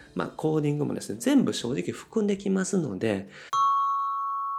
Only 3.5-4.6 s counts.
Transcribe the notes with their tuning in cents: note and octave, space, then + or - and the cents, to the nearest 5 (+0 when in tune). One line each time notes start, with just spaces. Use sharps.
C#6 +0 E6 +0